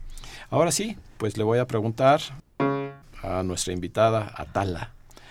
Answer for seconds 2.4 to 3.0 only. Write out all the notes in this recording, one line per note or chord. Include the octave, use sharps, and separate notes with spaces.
C#3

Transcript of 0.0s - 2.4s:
Ahora sí, pues le voy a preguntar